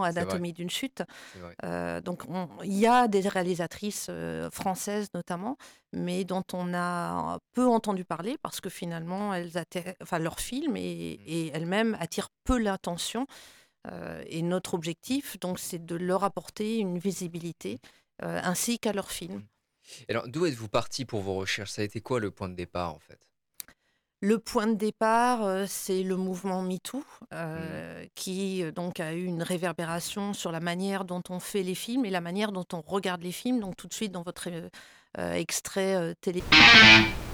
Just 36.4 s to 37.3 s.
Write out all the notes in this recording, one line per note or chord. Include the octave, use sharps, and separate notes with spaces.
D#3
A#2
A#3
A3
A2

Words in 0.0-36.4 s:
Anatomie d'une chute Donc, il y a des réalisatrices françaises notamment, mais dont on a peu entendu parler parce que finalement, elles enfin, leurs films et, hmm. et elles-mêmes attirent peu l'attention. Euh, et notre objectif, donc, c'est de leur apporter une visibilité euh, ainsi qu'à leurs films. Alors, d'où êtes-vous parti pour vos recherches? Ça a été quoi le point de départ, en fait? Le point de départ, euh, c'est le mouvement MeToo, mmh. qui donc a eu une réverbération sur la manière dont on fait les films et la manière dont on regarde les films. Donc tout de suite dans votre euh, extrait euh,